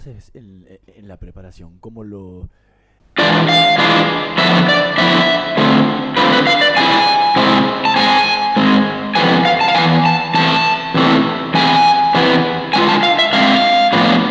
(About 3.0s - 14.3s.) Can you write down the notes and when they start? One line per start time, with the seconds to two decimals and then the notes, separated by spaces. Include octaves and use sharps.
3.18 E3 G#3 D4 F4 D5
3.49 F5
3.78 E3 G#3 D4 F4
4.38 D3 F3 B3 E4 E5
4.69 D5
4.98 D3 F3 B3 E4 E5
5.57 D3 A3 C4 F4
6.17 D3 A3 C4 F4 B4
6.32 B4
6.47 F5
6.61 D5
6.77 C3 G#3 C4 E4 G#5
7.36 C3 G#3 C4 E4
7.85 A5
7.96 G#2 G#3 C4 G#5
8.56 G#2 G#3 C4
9.15 F2 C3 E3 B3 G#5
9.45 F5
9.61 A5
9.68 F5
9.75 F2 C3 E3 B3 G#5
10.06 A5
10.34 E2 C3 E3 A3 A5
10.94 E2 C3 E3 A3
11.54 E2 C3 E3 B3 E4 G#5
12.14 E2 C3 E3 B3 E4
12.73 D3 G#3 C4 F4 G#5
12.89 A5
13.03 F5
13.19 E5
13.33 D3 G#3 C4 F4 F5
13.92 A2 F3 B3 D4 F4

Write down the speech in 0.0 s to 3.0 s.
haces en, en la preparación? ¿Cómo lo